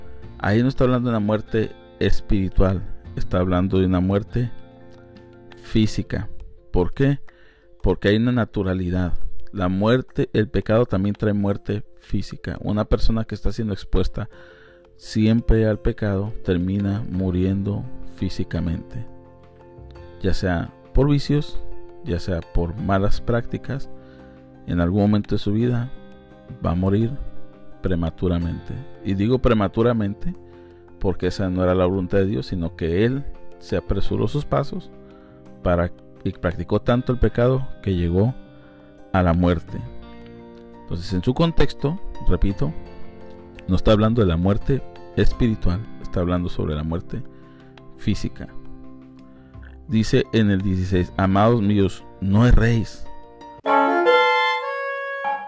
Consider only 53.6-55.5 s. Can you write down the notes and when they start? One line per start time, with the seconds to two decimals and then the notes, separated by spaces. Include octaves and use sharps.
53.66 C#4 A4 D#5 G#5 C6
53.87 F4
54.06 B4 A5 C6
54.62 C#5
55.24 G#5